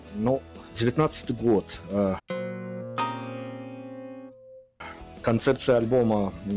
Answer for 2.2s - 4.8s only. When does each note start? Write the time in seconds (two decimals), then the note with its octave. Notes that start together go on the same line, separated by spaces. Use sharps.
2.30 A#2 F#3 C5
2.98 C4 C#4 G4 A#5 D#6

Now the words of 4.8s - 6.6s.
концепция альбома